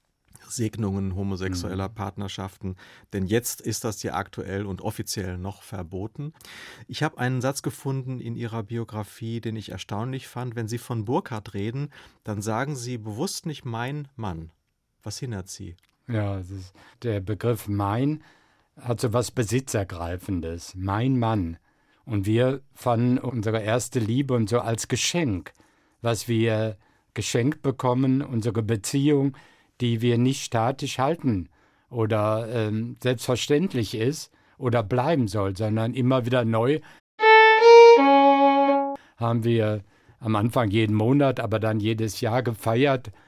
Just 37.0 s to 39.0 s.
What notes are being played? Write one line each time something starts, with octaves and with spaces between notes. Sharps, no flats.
A4
A#4
C#4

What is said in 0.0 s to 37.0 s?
Segnungen homosexueller mhm. Partnerschaften, denn jetzt ist das ja aktuell und offiziell noch verboten. Ich habe einen Satz gefunden in Ihrer Biografie, den ich erstaunlich fand. Wenn Sie von Burkhardt reden, dann sagen Sie bewusst nicht mein Mann. Was hindert Sie? Ja, der Begriff mein hat so was Besitzergreifendes. Mein Mann. Und wir fanden unsere erste Liebe und so als Geschenk, was wir geschenkt bekommen, unsere Beziehung, die wir nicht statisch halten oder ähm, selbstverständlich ist oder bleiben soll, sondern immer wieder neu